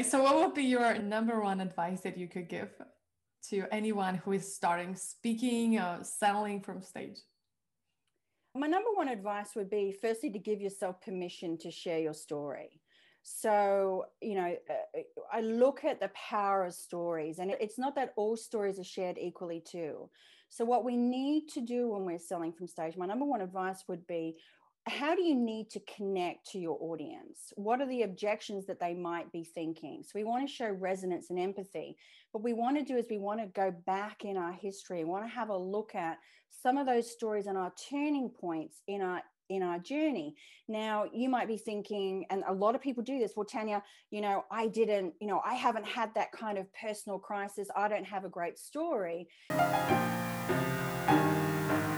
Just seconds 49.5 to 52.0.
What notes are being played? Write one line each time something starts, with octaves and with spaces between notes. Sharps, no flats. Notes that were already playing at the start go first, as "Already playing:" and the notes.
Already playing: F1 F2 C#3 F3 D#5
F5
G#5
A#1 A#2 F3 G5
C#2 C3 F3
G#1 G2 D#3 G3 G#5
A#1 G#2 D#3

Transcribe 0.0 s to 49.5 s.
So, what would be your number one advice that you could give to anyone who is starting speaking, or selling from stage? My number one advice would be firstly to give yourself permission to share your story. So, you know, uh, I look at the power of stories, and it's not that all stories are shared equally, too. So, what we need to do when we're selling from stage, my number one advice would be how do you need to connect to your audience? What are the objections that they might be thinking? So we want to show resonance and empathy. What we want to do is we want to go back in our history, we want to have a look at some of those stories and our turning points in our in our journey. Now, you might be thinking, and a lot of people do this, well, Tanya, you know, I didn't, you know, I haven't had that kind of personal crisis. I don't have a great story